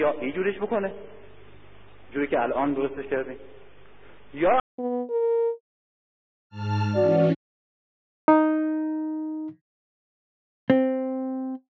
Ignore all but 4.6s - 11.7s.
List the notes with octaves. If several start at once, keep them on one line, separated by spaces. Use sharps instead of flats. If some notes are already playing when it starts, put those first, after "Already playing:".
B3
A#4
G#2 A5 F6
E3 C#4 F#4 D5
D#4
C4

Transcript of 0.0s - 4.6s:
یا اینجورش بکنه؟ جوری که الان درستش کردیم یا